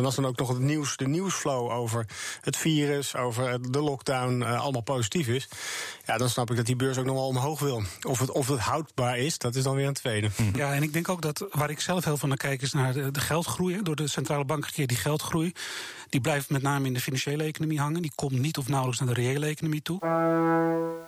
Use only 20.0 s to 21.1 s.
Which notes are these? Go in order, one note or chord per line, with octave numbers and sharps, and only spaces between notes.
E3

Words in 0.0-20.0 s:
En als dan ook nog het nieuws, de nieuwsflow over het virus, over de lockdown lockdown uh, allemaal positief is, ja, dan snap ik dat die beurs ook nog wel omhoog wil. Of het, of het houdbaar is, dat is dan weer een tweede. Hm. Ja, en ik denk ook dat waar ik zelf heel van naar kijk, is naar de, de geldgroei. Door de centrale bank keer die geldgroei. Die blijft met name in de financiële economie hangen. Die komt niet of nauwelijks naar de reële economie toe.